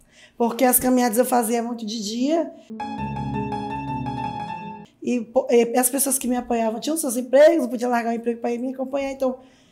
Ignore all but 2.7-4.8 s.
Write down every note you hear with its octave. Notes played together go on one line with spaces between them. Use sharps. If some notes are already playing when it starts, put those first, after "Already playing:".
Already playing: A3
C#4 G#5
C#2 A5
B2 G#5
G#3 A5
C#4 G#5
C#2 A5
B2 A5
G#3 G#5
A5
F3 G#5
F3 G#5
A5
G#3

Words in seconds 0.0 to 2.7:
porque as caminhadas eu fazia muito de dia